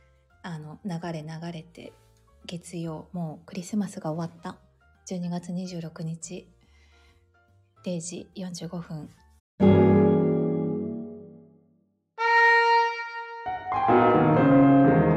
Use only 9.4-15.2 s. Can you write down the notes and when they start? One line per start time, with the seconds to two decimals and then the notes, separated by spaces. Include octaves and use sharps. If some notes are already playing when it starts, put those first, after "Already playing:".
9.60 G2 E3 A#3 C#4 F#4 G#4
12.20 A#4 A#5
13.46 F#5
13.72 G5 G#5 C6
13.88 A#2 B3 D#4 F#4
14.14 B1 D#3
14.37 C#3 C5
14.84 E2 D#3 G#3